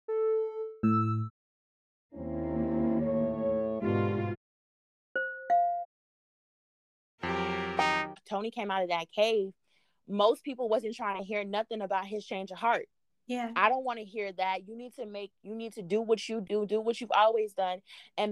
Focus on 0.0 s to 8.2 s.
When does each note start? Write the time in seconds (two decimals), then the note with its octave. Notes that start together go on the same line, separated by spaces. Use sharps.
0.08 A4
0.83 A2 E6
2.14 D#2 A#3 C4 C#4 E4
3.02 A2 A3 C#5
3.82 G#2 B2 D3 D4 F4 G4
5.16 C5
5.50 F5
7.23 F2 F#3 G4 A#4
7.79 D#3 D#4 G5 A#5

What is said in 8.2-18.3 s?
Tony came out of that cave, most people wasn't trying to hear nothing about his change of heart. Yeah. I don't want to hear that. You need to make you need to do what you do, do what you've always done and